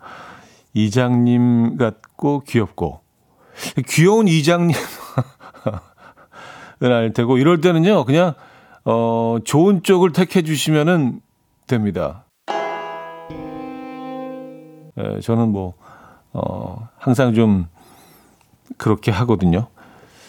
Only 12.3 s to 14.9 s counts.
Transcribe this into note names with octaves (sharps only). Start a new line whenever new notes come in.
E3 G#4
D#3 C4